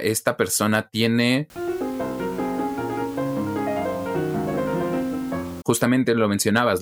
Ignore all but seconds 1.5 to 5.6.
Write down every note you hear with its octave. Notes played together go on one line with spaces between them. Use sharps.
F4
F#4
C4 G#4
C2 C5
F#3 A#4
C4 G#4
C#4 G#4
A#2 A#4
G#4
C#4 A#4
C#3 C5
G#2 C5
A#4
C#4 G#4
D#5
F#2 F5
C5
F#2
A#4
D#3 F#4
C#2
C#5
C4 C5
A#4
F3
C5
C4
C4
F2 C#5